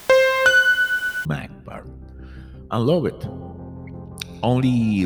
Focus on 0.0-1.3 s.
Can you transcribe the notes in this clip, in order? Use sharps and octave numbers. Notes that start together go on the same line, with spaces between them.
C5
F#6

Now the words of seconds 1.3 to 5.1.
Mac, pardon. I love it. Only